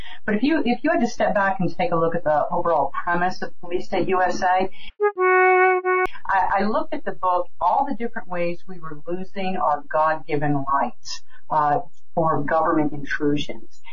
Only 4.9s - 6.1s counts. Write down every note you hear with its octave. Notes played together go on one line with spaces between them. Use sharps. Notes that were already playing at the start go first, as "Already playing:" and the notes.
G#4
F#4
F#4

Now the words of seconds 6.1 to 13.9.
I, I looked at the book, all the different ways we were losing our God-given rights. Uh, for government intrusions.